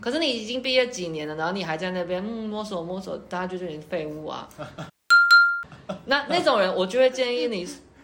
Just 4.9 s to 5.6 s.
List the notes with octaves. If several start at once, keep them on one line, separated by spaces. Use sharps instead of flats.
F6
F6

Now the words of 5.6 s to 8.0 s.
那那种人，我就会建议你，